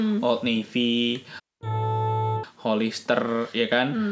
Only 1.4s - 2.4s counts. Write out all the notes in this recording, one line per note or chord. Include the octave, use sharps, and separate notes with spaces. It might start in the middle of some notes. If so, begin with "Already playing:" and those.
B1 A2 A4